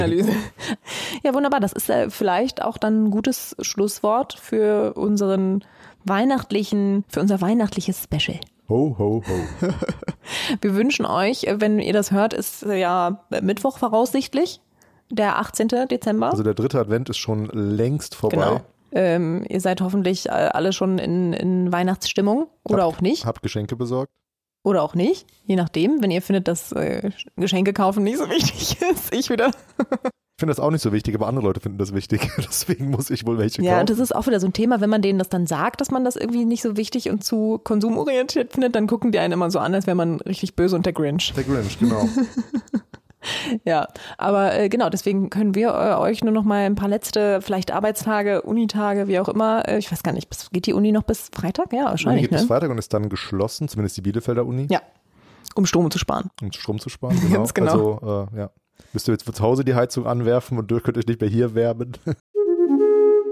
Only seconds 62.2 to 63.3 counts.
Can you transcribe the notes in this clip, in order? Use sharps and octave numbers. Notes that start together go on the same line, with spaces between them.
G#4
F4
F4
C#4
G#4